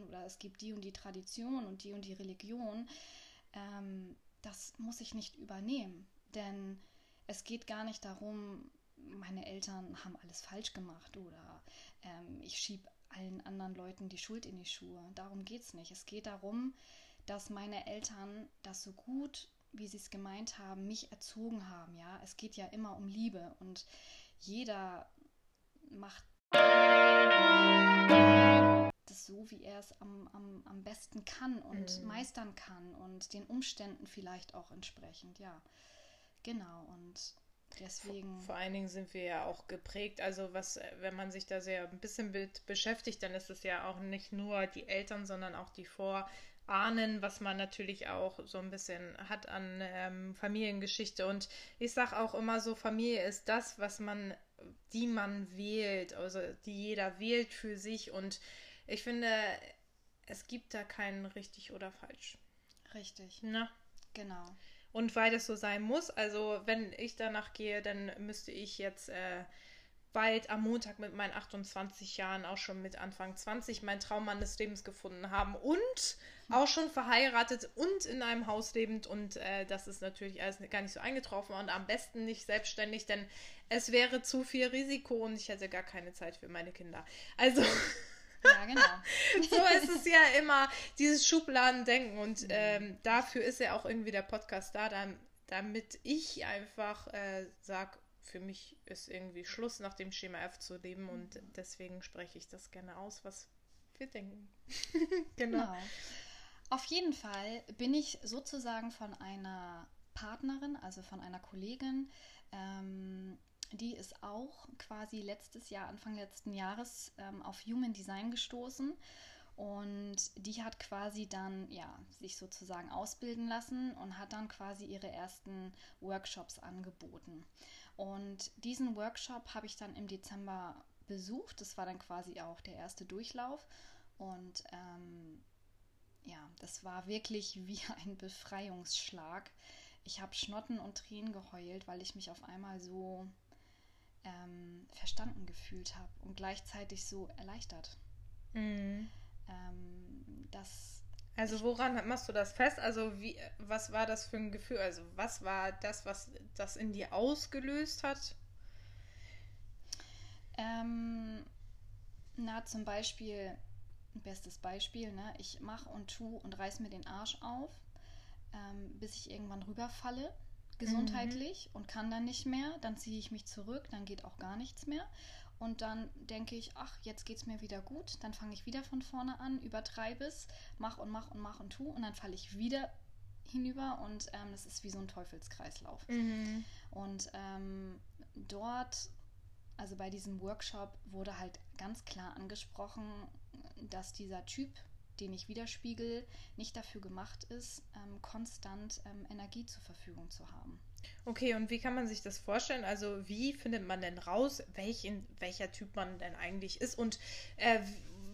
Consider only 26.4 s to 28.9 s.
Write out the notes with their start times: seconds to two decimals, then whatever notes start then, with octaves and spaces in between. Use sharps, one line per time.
26.54 A#3 F4 D5 D#5
27.32 G3 E4 A#4
28.09 G#2 C#4 D#4 B4 D5 E5